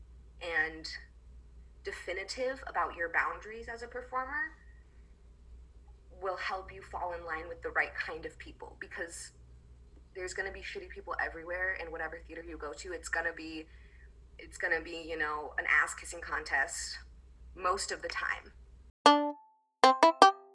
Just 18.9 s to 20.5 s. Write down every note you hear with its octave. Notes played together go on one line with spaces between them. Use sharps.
D4
C4
E4
G4